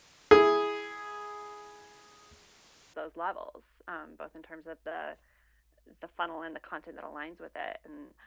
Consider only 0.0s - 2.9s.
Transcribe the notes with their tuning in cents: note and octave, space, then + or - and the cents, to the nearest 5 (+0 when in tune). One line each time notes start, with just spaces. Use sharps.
E4 +0 G#4 +0